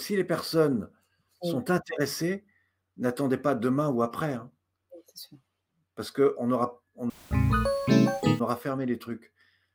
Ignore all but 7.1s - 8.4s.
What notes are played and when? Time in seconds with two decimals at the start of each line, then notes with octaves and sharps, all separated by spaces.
7.31 D2 G#2 C3
7.50 A#1 A3 D#6 F#6
7.65 C#5
7.87 C3 E3 G3 A3 C#4 E4
8.06 C#5 G5
8.23 A#2 D#3 A3 B3 G#4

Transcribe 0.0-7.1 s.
si les personnes Oui. sont intéressées, n'attendez pas demain ou après, hein, C'est sûr. parce qu'on aura, on